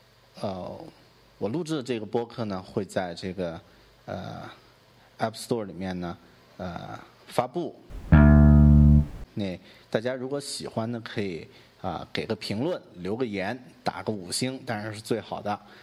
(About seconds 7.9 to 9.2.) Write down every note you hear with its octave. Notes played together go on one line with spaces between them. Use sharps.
D2